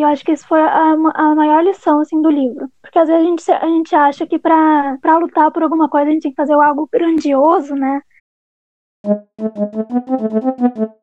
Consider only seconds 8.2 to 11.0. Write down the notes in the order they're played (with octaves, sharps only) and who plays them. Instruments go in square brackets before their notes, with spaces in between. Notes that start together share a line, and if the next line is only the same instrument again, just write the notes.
[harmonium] G#3
A3
G#3
A3
B3
C4
A3
A3
C4
B3
A3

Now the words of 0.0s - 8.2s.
E eu acho que isso foi a, a maior lição, assim, do livro. Porque às vezes a gente, a gente acha que pra, pra lutar por alguma coisa a gente tem que fazer algo grandioso, né?